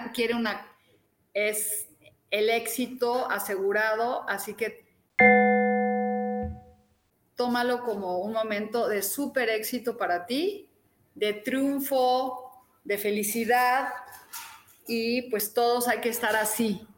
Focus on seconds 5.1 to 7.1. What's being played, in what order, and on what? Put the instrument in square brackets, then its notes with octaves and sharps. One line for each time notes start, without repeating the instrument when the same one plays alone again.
[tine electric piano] G#3 B4 F#5 A6 C7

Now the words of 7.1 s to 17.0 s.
tómalo como un momento de súper éxito para ti, de triunfo, de felicidad, y pues todos hay que estar así.